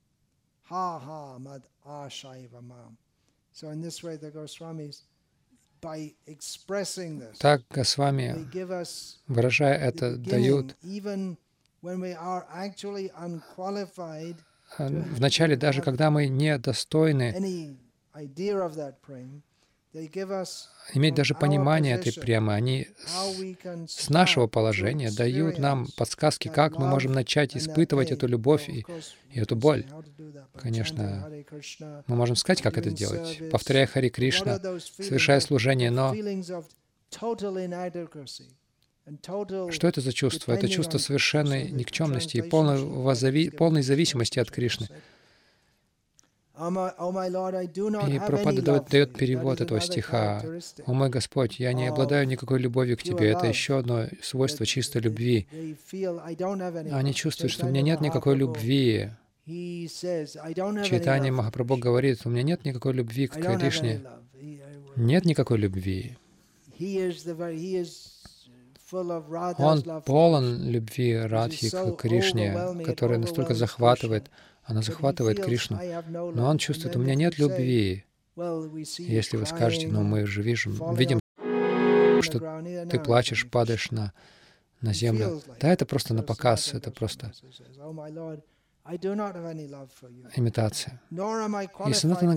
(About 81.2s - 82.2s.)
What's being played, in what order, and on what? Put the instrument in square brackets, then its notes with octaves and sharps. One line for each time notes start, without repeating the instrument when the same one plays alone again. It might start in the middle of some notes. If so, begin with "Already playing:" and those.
[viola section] D#3 F#3 B3 G#4